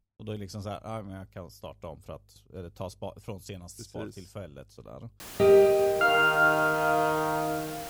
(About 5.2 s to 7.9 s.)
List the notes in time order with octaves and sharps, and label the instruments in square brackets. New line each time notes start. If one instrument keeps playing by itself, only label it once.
[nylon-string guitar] G4 A#4 D#5
[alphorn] D#3 [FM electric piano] F5 F6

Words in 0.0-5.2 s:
Och då är det liksom så här, ja, men jag kan starta om för att, eller ta spa, från senaste spartillfället sådär.